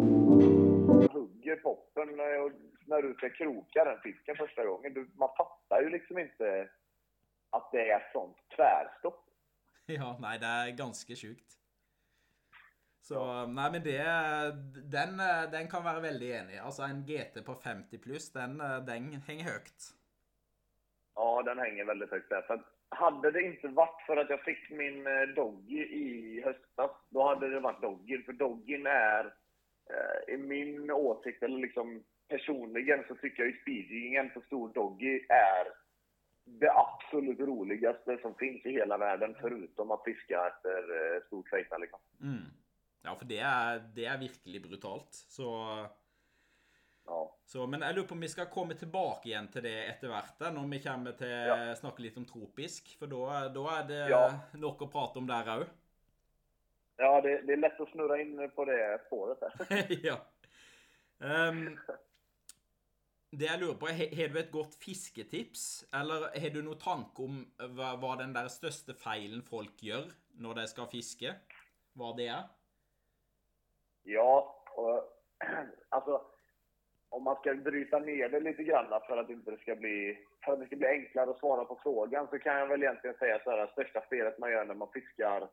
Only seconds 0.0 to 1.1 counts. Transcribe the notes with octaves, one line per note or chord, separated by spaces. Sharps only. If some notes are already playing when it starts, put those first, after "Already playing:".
Already playing: A#1 A2 F3 A#3
G2 E3 G3 A#3 D4
B2 G3 B3 D4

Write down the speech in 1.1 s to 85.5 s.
hugger poppen eh, och när du ska kroka den fisken första gången, du, man fattar ju liksom inte att det är sånt tvärstopp. Ja, nei, det er ganske sjukt. Så Nei, men det den, eh, den kan være veldig enig. Altså, en GT på 50 pluss, den, eh, den henger høyt. Ja, den hänger väldigt högt där. För hade det inte varit för att jag fick min eh, Doggy i höstas, då hade det varit Doggyn. För Doggyn är, i min åsikt, eller liksom personligen, så tycker jag ju speedjiggingen på stor Doggy är det absolut roligaste som finns i hela världen, förutom att fiska efter eh, stor kveita liksom. Mm. Ja, for det er, det er virkelig brutalt. Så Ja. Så, men jeg lurer på om vi skal komme tilbake igjen til det etter hvert, da, når vi kommer til Ja. snakke litt om tropisk. For da, da er det Ja. nok å prate om der òg. Ja, det, det är lätt att snurra in på det spåret där. ja. Ehm, det jeg lurer på, er, har du et godt fisketips? Eller har du noen tanke om hva, hva den der største feilen folk gjør når de skal fiske? Hva det er? Ja, och, alltså om man ska bryta ner det lite grann för att inte det ska bli för att det ska bli enklare att svara på frågan så kan jag väl egentligen säga så här, största felet man gör när man fiskar